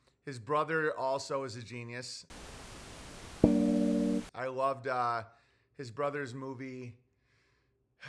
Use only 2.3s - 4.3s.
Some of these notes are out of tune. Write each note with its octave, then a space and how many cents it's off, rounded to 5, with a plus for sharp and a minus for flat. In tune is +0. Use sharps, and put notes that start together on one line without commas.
G3 -45 A#3 +0 D4 +0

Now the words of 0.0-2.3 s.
His brother also is a genius.